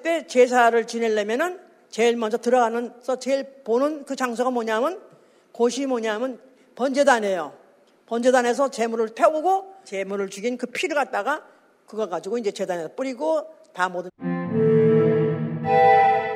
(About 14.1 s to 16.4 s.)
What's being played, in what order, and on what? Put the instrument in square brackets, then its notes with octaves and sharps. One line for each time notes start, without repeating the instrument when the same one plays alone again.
[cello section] F3 C4
[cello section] A#2 D#3 E3 [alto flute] A4
[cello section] A4 B4 E5 [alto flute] G5